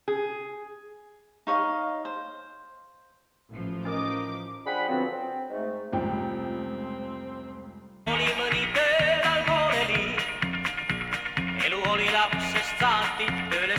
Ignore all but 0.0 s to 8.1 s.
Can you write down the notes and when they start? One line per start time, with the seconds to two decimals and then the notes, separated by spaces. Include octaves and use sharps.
0.08 G#4
1.47 D#4 C#5 D#5 F5
2.05 C5
3.50 A1 F3
3.85 C#4 D#4 A#4 D#5 D6
4.66 F3 D4 G#4 F#5 G5 B5
4.89 D3 F3 F#3 B3 C4
5.12 C4
5.50 G#2 A3
5.92 F1 C#2 G3 C4 G5